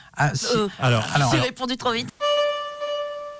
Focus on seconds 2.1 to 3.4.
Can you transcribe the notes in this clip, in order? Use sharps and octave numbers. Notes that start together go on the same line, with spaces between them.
D5
D5